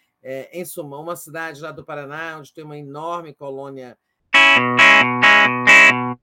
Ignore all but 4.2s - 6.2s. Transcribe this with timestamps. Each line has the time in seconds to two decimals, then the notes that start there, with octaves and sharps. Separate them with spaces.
4.34 C#4 E4
4.56 B2
4.79 G#3 C#4 E4
5.00 B2
5.23 G#3 C#4 E4
5.45 B2
5.67 G#3 C#4 E4
5.89 B2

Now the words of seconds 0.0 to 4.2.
é, em suma, uma cidade lá do Paraná, onde tem uma enorme colônia